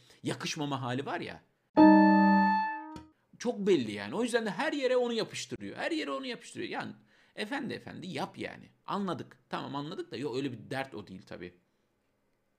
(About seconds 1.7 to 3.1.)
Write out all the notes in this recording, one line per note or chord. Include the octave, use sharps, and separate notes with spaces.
G3 D#4 A5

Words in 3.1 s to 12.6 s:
Çok belli yani. O yüzden de her yere onu yapıştırıyor. Her yere onu yapıştırıyor. Yani efendi efendi yap yani. Anladık. Tamam anladık da yok öyle bir dert o değil tabii.